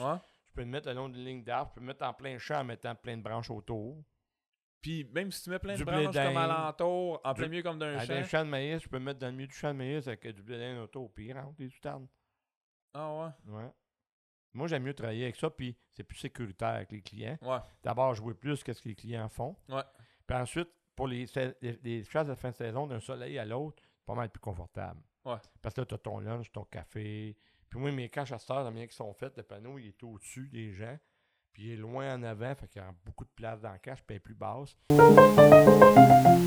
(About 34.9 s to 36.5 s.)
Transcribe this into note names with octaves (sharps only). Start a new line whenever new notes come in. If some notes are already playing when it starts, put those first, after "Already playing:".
Already playing: D3
A#4
G#3
C5
D3 D5
D#5
G#3 C5
C5
C3 F5
F5
F3 F5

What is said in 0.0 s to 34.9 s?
Ouais. Je peux le mettre le long d'une ligne d'arbre. Je peux le mettre en plein champ en mettant plein de branches autour. Puis même si tu mets plein de Du branches comme alentour, en Du- plein milieu comme d'un champ. un champ de maïs, je peux le mettre dans le milieu du champ de maïs avec du blé autour. Puis il rentre des outardes. Ah Ouais. Moi, j'aime mieux travailler avec ça, puis c'est plus sécuritaire avec les clients. ouais. Ouais. D'abord, jouer plus que ce que les clients font. Ouais. Puis ensuite, pour les, les, les chasses de fin de saison, d'un soleil à l'autre, pas mal plus confortable. Ouais. Parce que là, tu as ton lunch, ton café. Puis moi, mes caches à cette heure, la manière qu'ils sont faites, le panneau, il est au-dessus des gens. Puis il est loin en avant, fait qu'il y a beaucoup de place dans la cache, puis elle est plus basse.